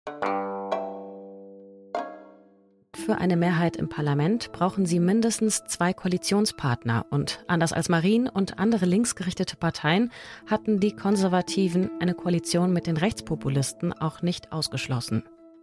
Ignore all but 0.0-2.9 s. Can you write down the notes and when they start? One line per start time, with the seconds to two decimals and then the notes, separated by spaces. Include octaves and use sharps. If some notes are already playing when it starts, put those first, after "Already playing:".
0.07 D3
0.22 G2 D4 G4
0.72 F#3 E5 G5
1.95 C#4 D#4 F5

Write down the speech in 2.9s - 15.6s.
Für eine Mehrheit im Parlament brauchen sie mindestens zwei Koalitionspartner. Und anders als Marien und andere linksgerichtete Parteien hatten die Konservativen eine Koalition mit den Rechtspopulisten auch nicht ausgeschlossen.